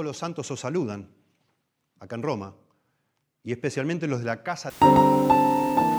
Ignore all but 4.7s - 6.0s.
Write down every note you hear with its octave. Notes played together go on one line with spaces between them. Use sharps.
D3 G3 C4 A#5
A#5
A5
E3 A#3 D4 A5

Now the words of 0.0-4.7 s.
los santos os saludan, acá en Roma, y especialmente los de la casa